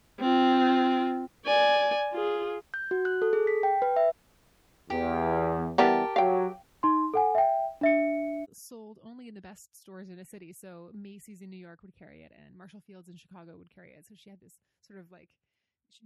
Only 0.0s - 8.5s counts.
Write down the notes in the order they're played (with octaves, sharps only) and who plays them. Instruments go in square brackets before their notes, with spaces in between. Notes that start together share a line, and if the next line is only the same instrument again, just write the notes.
[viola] C4 F4
D5 G#5
F4 G#4
[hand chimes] G6
F#4
F#6
A4
G#4
B6
G5
B4
E5
[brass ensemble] E2 [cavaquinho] G4
[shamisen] E3 G3 B3 [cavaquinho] G4 A#4 A5
[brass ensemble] F#3 [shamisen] F5 G5
[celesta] D#4 C6
A4 F#5 G#5
E5 G5
D4 E5 C#7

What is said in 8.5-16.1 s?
sold only in the best stores in a city. So Macy's in New York would carry it, and Marshall Fields in Chicago would carry it. So she had this sort of like, she